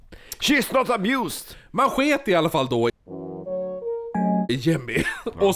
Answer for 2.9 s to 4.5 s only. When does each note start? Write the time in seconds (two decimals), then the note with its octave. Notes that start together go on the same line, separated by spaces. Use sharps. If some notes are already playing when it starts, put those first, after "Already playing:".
3.06 F#2 E3
3.45 D2 F#3 C#5
3.82 A#4
4.14 C3 F#3 A3 C#4 D#5 G#5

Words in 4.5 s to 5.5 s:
i Jemmy, och